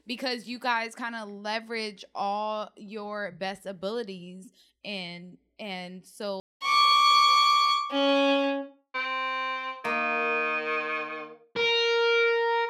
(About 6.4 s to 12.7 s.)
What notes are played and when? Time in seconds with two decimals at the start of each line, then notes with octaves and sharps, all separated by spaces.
6.63 C#6 D6
7.91 C#4
8.95 C4
9.85 D#3 A#3
11.56 A#4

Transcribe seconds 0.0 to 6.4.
because you guys kind of leverage all your best abilities and and so